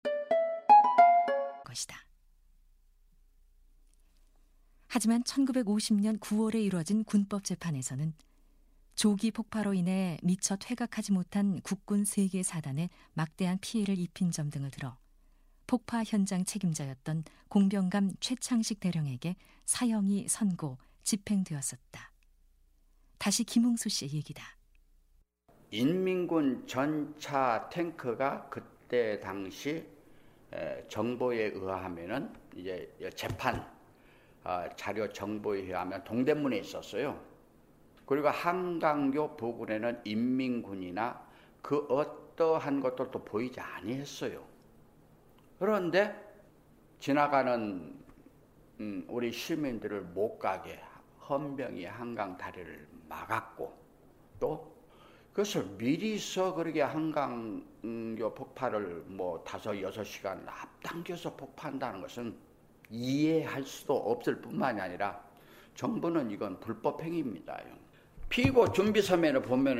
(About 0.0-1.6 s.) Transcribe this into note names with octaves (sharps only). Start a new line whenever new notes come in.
D5
E5
G#5
B5
F5
C#5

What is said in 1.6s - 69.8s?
것이다. 하지만 1950년 9월에 이루어진 군법 재판에서는 조기 폭파로 인해 미처 퇴각하지 못한 국군 3개 사단에 막대한 피해를 입힌 점 등을 들어 폭파 현장 책임자였던 공병감 최창식 대령에게 사형이 선고, 집행되었었다. 다시 김웅수 씨의 얘기다. 인민군 전차 탱크가 그때 당시 정보에 의하면은 이제 재판 아, 자료 정보에 의하면 동대문에 있었어요. 그리고 한강교 부근에는 인민군이나 그 어떠한 것들도 보이지 아니했어요. 그런데 지나가는 음, 우리 시민들을 못 가게 헌병이 한강 다리를 막았고 또 그것을 미리서 그렇게 한강교 폭발을 뭐 다섯 여섯 시간 앞당겨서 폭파한다는 것은 이해할 수도 없을 뿐만이 아니라 정부는 이건 불법 행위입니다. 피고 준비 서면을 보면